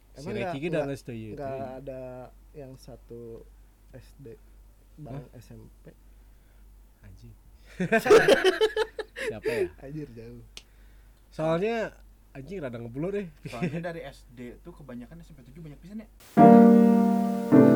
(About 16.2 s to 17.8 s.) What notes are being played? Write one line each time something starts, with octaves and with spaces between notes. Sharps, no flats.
G3 A#3 D4
C3 E3 A3 D4